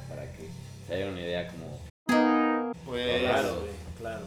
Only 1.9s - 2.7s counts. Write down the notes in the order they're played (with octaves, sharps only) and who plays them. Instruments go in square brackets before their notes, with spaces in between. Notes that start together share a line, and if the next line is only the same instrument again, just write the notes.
[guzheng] A#3 G#4 [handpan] B3 [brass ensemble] D#4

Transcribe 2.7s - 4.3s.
Pues, Claro.